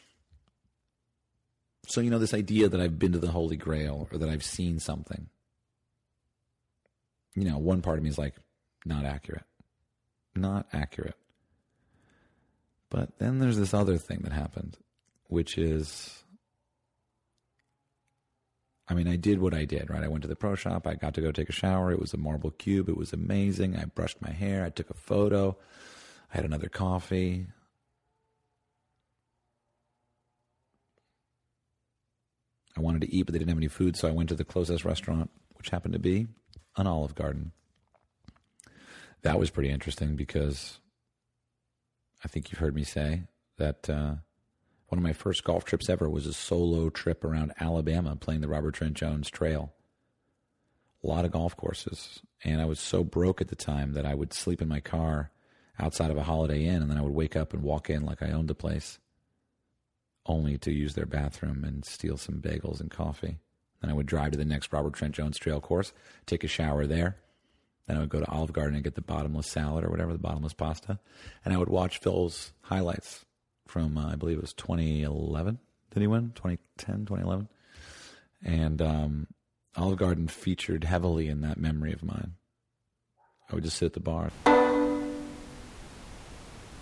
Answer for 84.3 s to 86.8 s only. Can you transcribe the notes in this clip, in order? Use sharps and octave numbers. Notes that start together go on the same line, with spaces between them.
B3 D4 B4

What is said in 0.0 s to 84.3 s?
So, you know, this idea that I've been to the Holy Grail or that I've seen something, you know, one part of me is like, not accurate. Not accurate. But then there's this other thing that happened, which is I mean, I did what I did, right? I went to the pro shop. I got to go take a shower. It was a marble cube. It was amazing. I brushed my hair. I took a photo. I had another coffee. I wanted to eat, but they didn't have any food, so I went to the closest restaurant, which happened to be an Olive Garden. That was pretty interesting because I think you've heard me say that uh, one of my first golf trips ever was a solo trip around Alabama playing the Robert Trent Jones Trail. A lot of golf courses. And I was so broke at the time that I would sleep in my car outside of a Holiday Inn and then I would wake up and walk in like I owned the place, only to use their bathroom and steal some bagels and coffee. Then I would drive to the next Robert Trent Jones Trail course, take a shower there. Then I would go to Olive Garden and get the bottomless salad or whatever, the bottomless pasta. And I would watch Phil's highlights from, uh, I believe it was 2011. Did he win? 2010, 2011? And um, Olive Garden featured heavily in that memory of mine. I would just sit at the bar.